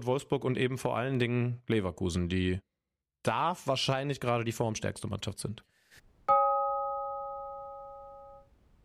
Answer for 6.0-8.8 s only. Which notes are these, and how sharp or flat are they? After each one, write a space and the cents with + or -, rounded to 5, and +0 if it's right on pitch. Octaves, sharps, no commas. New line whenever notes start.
C#5 +0 G#5 -25 D#6 +25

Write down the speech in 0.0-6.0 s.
Wolfsburg und eben vor allen Dingen Leverkusen, die da wahrscheinlich gerade die formstärkste Mannschaft sind.